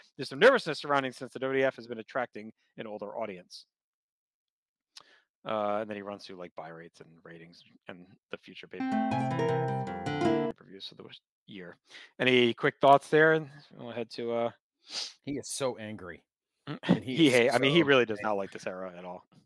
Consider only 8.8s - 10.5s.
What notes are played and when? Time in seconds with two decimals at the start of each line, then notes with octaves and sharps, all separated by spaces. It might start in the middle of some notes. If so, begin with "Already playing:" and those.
Already playing: C4 G5
8.92 A3
9.11 C3 G#5
9.20 G5
9.31 E3
9.39 A#4
9.48 C3
9.68 G3
9.87 F2
10.06 D3
10.21 F4
10.25 A#3 E4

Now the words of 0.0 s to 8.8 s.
There's some nervousness surrounding since the WDF has been attracting an older audience. Uh, and then he runs through like buy rates and ratings and the future pay